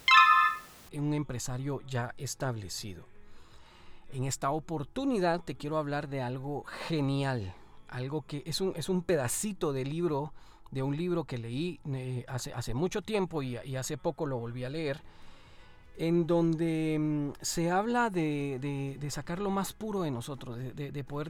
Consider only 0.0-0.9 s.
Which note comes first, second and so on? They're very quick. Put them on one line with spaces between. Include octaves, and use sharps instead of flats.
C6 E6 A6 D#6